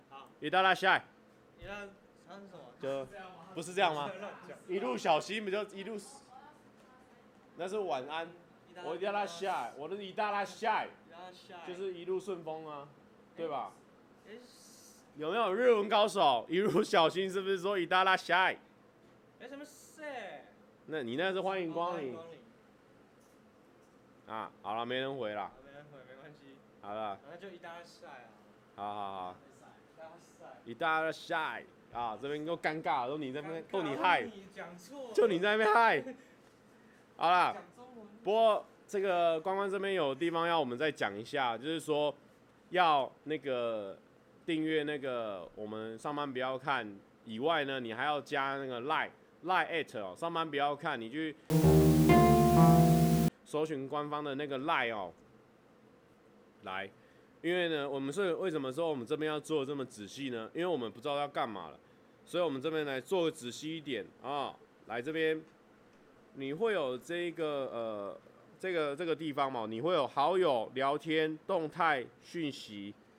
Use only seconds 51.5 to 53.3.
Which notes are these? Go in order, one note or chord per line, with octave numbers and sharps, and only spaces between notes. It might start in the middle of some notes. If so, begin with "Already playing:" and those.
Already playing: D#3 E3
D#2
D2 F4
E3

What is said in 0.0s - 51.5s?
好，いってらっしゃい。他是什么？就不是这样吗？一路小心，不就一路？那是晚安。我一拉下，我的一大拉下，就是一路顺风啊，对吧？有没有日文高手？一路小心，是不是说一大拉下？没什么事。那你那是欢迎光临。啊，好了，没人回了。没人回，没关系。好了。那就一大拉下啊。好好好。一大拉下啊，这边又尴尬，都你这边，都你害。就你在那边害。好了。不过这个关关这边有地方要我们再讲一下，就是说要那个 订阅那个我们上班不要看以外呢，你还要加那个 line line at 哦，上班不要看，你去